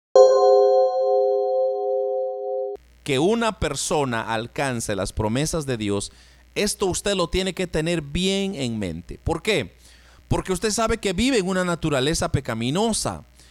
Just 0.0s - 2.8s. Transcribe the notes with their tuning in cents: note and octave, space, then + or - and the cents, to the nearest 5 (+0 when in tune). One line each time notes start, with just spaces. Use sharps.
G#4 -40 C5 +0 F#5 +0